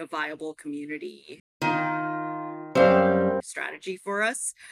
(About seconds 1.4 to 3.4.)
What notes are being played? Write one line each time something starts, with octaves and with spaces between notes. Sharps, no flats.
D#3 F4
F#2 G3 C4 C5 F5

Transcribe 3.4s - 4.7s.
strategy for us.